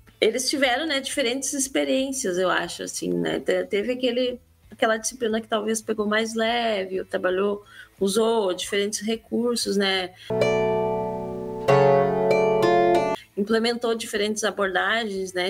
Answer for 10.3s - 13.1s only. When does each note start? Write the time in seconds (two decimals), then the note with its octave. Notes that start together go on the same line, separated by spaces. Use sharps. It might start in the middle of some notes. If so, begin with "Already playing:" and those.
Already playing: B2 F#3 A3
10.41 D5
11.68 C#3 F#3 A3 C#5
12.31 D5
12.63 F4
12.95 D4